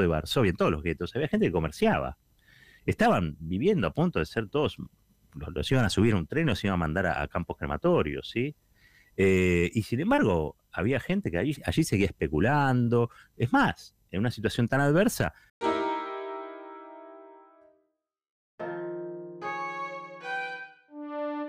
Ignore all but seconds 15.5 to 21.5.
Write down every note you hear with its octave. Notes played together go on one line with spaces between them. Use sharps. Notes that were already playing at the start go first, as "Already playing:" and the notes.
D#4 E4 G4 A#4
D#3 F3 C4
G#4 C#5
B4 G5
D4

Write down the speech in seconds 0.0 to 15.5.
de Varsovia, en todos los guetos, había gente que comerciaba. Estaban viviendo a punto de ser todos, los, iban a subir a un tren, los iban a mandar a, campos crematorios, ¿sí? Eh, y sin embargo, había gente que allí, allí seguía especulando. Es más, en una situación tan adversa,